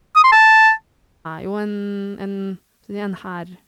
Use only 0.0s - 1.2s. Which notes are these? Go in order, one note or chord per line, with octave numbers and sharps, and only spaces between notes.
D#6
C6
A5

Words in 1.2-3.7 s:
er jo en, en, en hær...